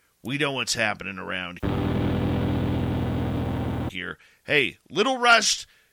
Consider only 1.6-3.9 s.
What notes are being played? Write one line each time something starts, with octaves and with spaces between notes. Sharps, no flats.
E1 G2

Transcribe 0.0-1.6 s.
We know what's happening around